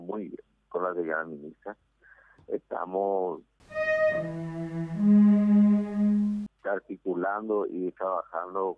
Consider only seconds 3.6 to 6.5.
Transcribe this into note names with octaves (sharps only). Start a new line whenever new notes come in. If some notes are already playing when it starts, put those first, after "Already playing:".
D#5
E3
G#3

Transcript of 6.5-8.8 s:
articulando y trabajando